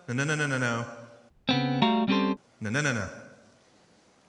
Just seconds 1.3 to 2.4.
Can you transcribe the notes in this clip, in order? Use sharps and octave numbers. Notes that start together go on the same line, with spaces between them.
C#3 B3 C4
G3 A3 F#4 F5 A#5
G3 C4 C#4 G4 A4 C5